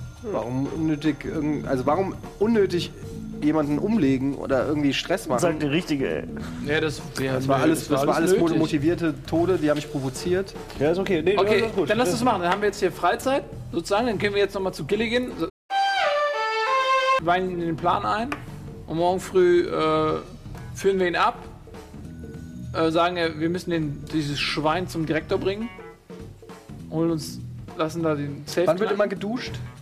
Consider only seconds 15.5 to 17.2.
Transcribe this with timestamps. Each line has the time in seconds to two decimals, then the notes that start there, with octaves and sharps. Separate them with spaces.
15.72 G5
16.04 D5
16.35 A4
16.67 C5